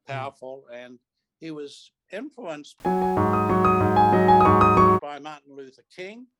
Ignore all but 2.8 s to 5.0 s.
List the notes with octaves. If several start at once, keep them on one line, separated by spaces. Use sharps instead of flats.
F#3 G#5
G#5
G#2 C#6
D#6
F#3 C#6
D#6
G#2
G#5
F#3 D#5
G#5
D#6
G#2 C#6
D#6
F#3 C#6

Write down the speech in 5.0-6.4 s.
by Martin Luther King.